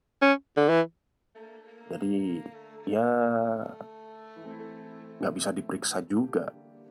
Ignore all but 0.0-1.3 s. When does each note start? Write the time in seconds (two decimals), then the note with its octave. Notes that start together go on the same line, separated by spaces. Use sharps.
0.22 C#4
0.57 D3
0.69 E3